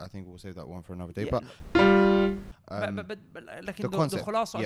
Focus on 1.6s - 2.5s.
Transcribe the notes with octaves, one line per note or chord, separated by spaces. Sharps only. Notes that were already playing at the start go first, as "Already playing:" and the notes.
G3 F4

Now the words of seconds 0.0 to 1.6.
I think we'll save that one for another day. Yeah, but,